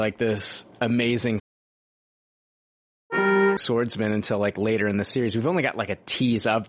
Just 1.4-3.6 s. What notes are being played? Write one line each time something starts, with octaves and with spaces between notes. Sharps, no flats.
G3 A#4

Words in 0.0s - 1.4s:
like this amazing